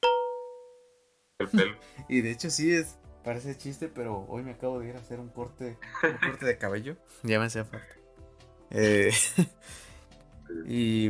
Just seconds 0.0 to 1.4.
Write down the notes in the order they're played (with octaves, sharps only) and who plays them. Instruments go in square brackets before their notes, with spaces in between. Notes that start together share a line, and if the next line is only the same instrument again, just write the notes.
[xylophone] B4 A#5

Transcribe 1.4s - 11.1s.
el pelo. y de hecho sí es parece chiste, pero hoy me acabo de ir a hacer un corte un corte de cabello. Ya me hacía falta. Eh, y